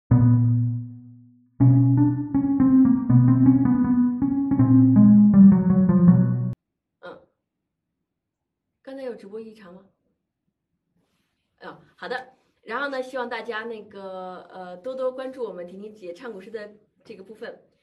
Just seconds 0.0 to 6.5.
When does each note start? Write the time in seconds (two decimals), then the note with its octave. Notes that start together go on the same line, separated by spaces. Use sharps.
0.11 A#2 B3
1.60 B2 C#4
1.97 D4
2.35 C#4
2.60 C4
2.85 A#3
3.09 B2 B3
3.28 C4
3.46 C#4
3.65 B3
3.84 B3
4.22 C#4
4.51 C#4
4.59 A#2 C4
4.96 G#3
5.34 G3
5.52 F#3
5.70 F#3
5.89 F3
6.07 B2 F#3